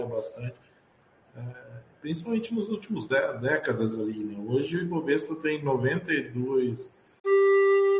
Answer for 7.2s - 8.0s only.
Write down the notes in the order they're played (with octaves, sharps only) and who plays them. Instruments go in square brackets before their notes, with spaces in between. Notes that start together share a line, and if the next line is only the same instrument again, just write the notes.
[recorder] G4